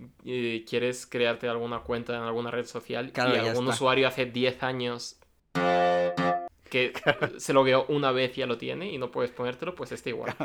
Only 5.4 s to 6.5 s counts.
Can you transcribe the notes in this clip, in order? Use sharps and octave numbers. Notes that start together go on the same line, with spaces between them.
F2
F2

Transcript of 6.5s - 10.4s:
que se logueó una vez y ya lo tiene y no puedes ponértelo, pues este igual.